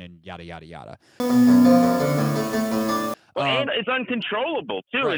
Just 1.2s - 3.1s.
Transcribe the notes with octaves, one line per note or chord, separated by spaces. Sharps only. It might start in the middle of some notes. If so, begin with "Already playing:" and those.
Already playing: B3
B2
F#2
F3
F#2
D3
A2
A3
A3
A2
D4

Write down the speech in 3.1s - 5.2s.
Well, um, and it's uncontrollable too right.